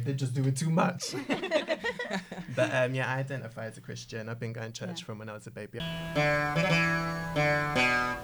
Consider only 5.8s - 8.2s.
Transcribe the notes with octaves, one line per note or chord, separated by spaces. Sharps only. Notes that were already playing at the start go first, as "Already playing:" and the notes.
Already playing: E3
D3
E3
F#3
E3
D3
B2